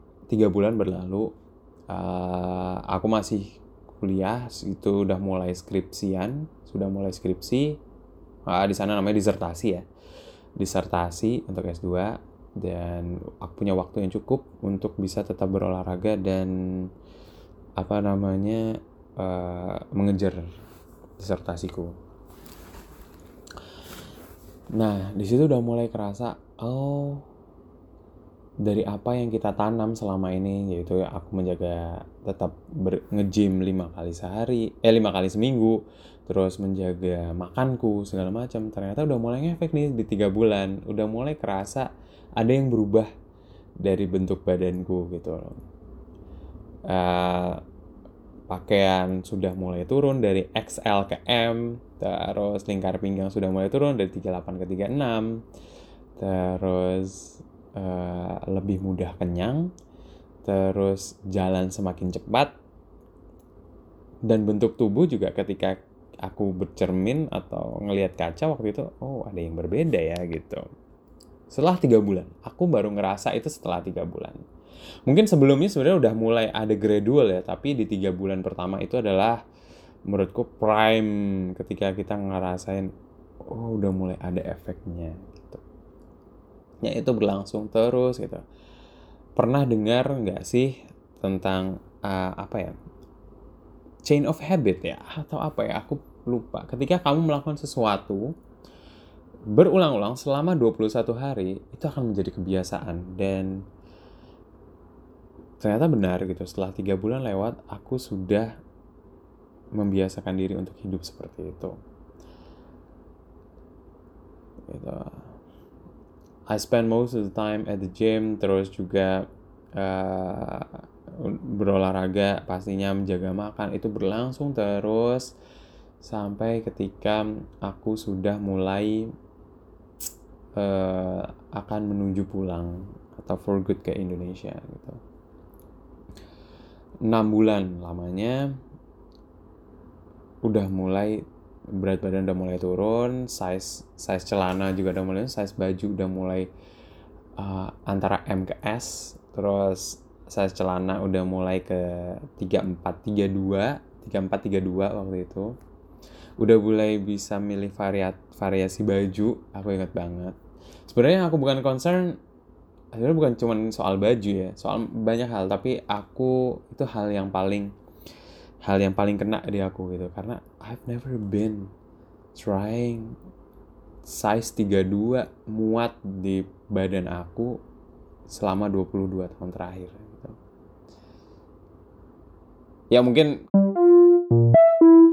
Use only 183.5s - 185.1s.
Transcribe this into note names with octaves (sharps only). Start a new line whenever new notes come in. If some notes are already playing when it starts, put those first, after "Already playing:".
G3
F4
A#2
E5
E4